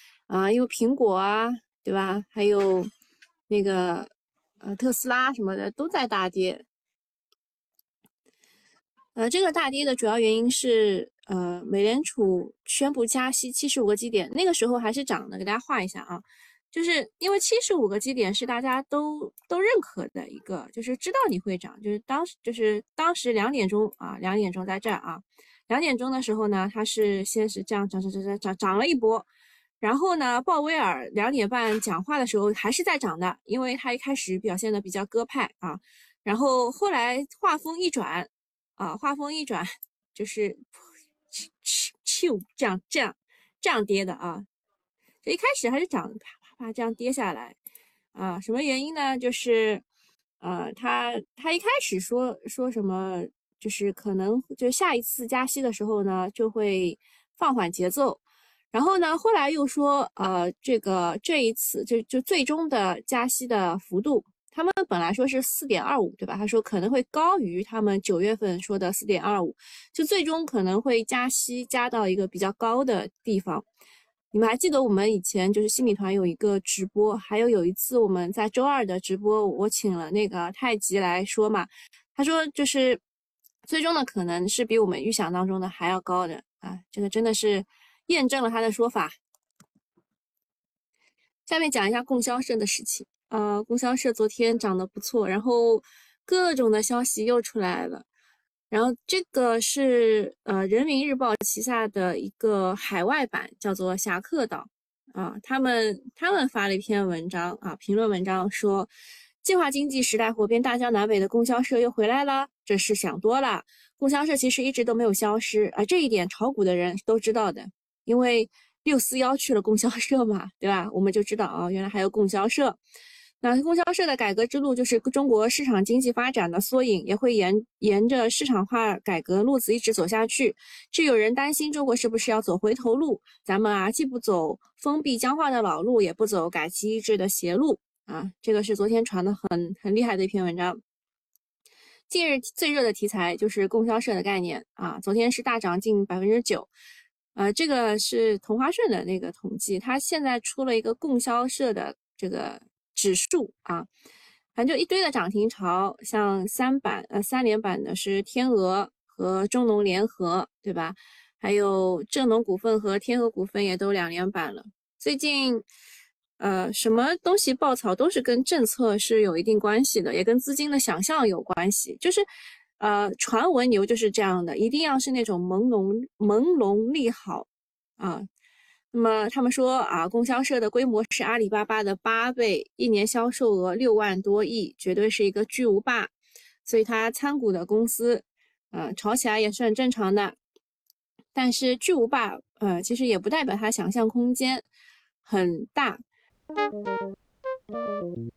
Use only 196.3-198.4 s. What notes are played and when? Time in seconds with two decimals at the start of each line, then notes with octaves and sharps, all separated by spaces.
196.49 D#4
196.57 D4 G#4
196.72 G#3
196.86 G3 A#4
197.01 G3
197.45 C5
197.69 G#3
197.73 A#3 D5
197.88 G#3
198.01 F3
198.16 A#2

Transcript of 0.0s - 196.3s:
啊，因为苹果啊，对吧？还有那个呃特斯拉什么的都在大跌。呃，这个大跌的主要原因是，呃，美联储宣布加息七十五个基点，那个时候还是涨的，给大家画一下啊。就是因为七十五个基点是大家都都认可的一个，就是知道你会涨，就是当时就是当时两点钟啊，两点钟在这儿啊，两点钟的时候呢，它是先是这样涨涨涨涨涨涨了一波，然后呢，鲍威尔两点半讲话的时候还是在涨的，因为他一开始表现的比较鸽派啊，然后后来话锋一转啊，话锋一转就是咻这样这样这样跌的啊，这一开始还是涨。啪啪啪这样跌下来，啊，什么原因呢？就是，呃，他他一开始说说什么，就是可能就下一次加息的时候呢，就会放缓节奏，然后呢，后来又说，呃，这个这一次就就最终的加息的幅度，他们本来说是四点二五，对吧？他说可能会高于他们九月份说的四点二五，就最终可能会加息加到一个比较高的地方。你们还记得我们以前就是新米团有一个直播，还有有一次我们在周二的直播，我请了那个太极来说嘛，他说就是最终的可能是比我们预想当中的还要高的啊，这个真的是验证了他的说法。下面讲一下供销社的事情，呃，供销社昨天涨得不错，然后各种的消息又出来了。然后这个是呃人民日报旗下的一个海外版，叫做侠客岛啊，他们他们发了一篇文章啊，评论文章说，计划经济时代火遍大江南北的供销社又回来了，这是想多了。供销社其实一直都没有消失啊，这一点炒股的人都知道的，因为六四幺去了供销社嘛，对吧？我们就知道啊，原来还有供销社。那供销社的改革之路就是中国市场经济发展的缩影，也会沿沿着市场化改革路子一直走下去。是有人担心中国是不是要走回头路？咱们啊，既不走封闭僵化的老路，也不走改旗易帜的邪路啊。这个是昨天传的很很厉害的一篇文章。近日最热的题材就是供销社的概念啊，昨天是大涨近百分之九。呃，这个是同花顺的那个统计，它现在出了一个供销社的这个。指数啊，反正就一堆的涨停潮，像三板呃三连板的是天鹅和中农联合，对吧？还有正农股份和天鹅股份也都两连板了。最近呃什么东西爆炒都是跟政策是有一定关系的，也跟资金的想象有关系。就是呃传闻牛就是这样的，一定要是那种朦胧朦胧利好啊。那么他们说啊，供销社的规模是阿里巴巴的八倍，一年销售额六万多亿，绝对是一个巨无霸。所以它参股的公司，呃，炒起来也是很正常的。但是巨无霸，呃，其实也不代表它想象空间很大，